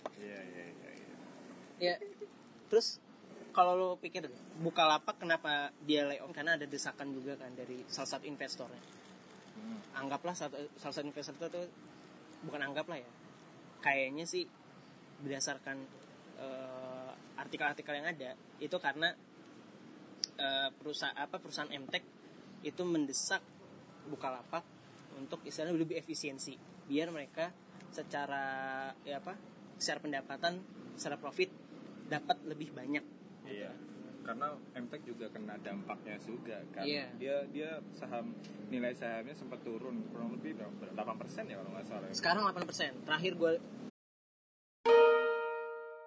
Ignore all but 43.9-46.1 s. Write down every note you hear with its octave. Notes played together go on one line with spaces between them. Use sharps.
A#4 D#5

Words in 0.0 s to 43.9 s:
Iya iya iya iya. ya. Terus kalau lo pikir buka lapak kenapa dia layoff karena ada desakan juga kan dari salah satu investornya. Hmm. anggaplah satu, salah satu investor itu tuh bukan anggaplah ya. Kayaknya sih berdasarkan eh, artikel-artikel yang ada itu karena eh, perusahaan apa perusahaan Mtek itu mendesak Bukalapak untuk istilahnya lebih efisiensi biar mereka secara ya apa secara pendapatan secara profit dapat lebih banyak Iya. Karena MTEK juga kena dampaknya juga kan. Iya. Dia dia saham nilai sahamnya sempat turun kurang lebih berapa? 8% ya kalau nggak salah. sekarang 8% terakhir gue